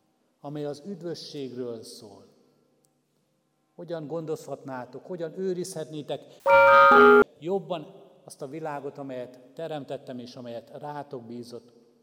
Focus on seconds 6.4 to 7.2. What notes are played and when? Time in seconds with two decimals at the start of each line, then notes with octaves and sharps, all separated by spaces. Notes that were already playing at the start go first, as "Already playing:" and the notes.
6.46 C#5 A#5 D6 F6 D7
6.67 D#6 F6 G6
6.91 B3 G#4 A#4 G#5 D6 F6